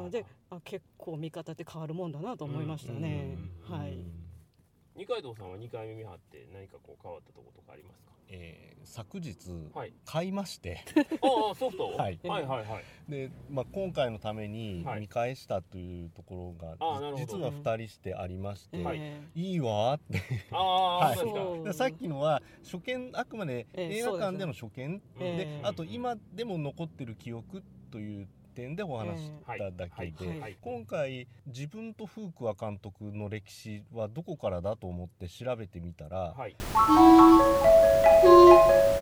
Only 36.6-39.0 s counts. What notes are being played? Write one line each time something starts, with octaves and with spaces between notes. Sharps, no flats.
A5 C#6 E6
D#4
E4 F#5
A5 C#6 E6
C#5
E5 G#5
C#5
E5 G#5
F#4
F4 C#5
E5 G#5
C#5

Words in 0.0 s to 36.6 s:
なのであ結構見方って変わるもんだなと思いましたね。うん。はい、二階堂さんは2回目見張って何かこう変わったとことかありますか？えー昨日はい。買いまして、ああソフト、 はい。はいはいはい。で、まあ、今回のためにはい。見返したというところが、あーなるほど。実は2人してありまして、はい。えいいわーって。ああ、はい。そうですか。そうでさっきのは初見あくまでええ映画館での初見。えで,、えあと今でも残ってる記憶という点でお話ししただけで、今回自分とフークア監督の歴史はどこからだと思って調べてみたら、はい。